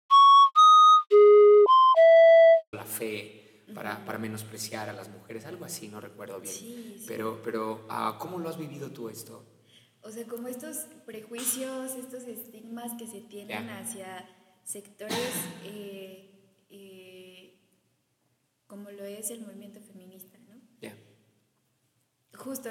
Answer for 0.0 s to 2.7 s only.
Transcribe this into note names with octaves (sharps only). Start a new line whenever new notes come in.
C#6
D#6
G#4
C6
E5